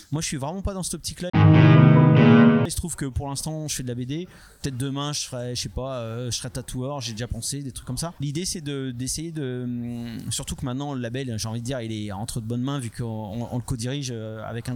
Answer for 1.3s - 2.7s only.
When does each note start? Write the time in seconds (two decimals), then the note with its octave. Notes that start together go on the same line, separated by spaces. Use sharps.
1.34 G#2 D#3
1.54 A2 C3
1.76 B3
1.96 B3
2.17 A#2 G#3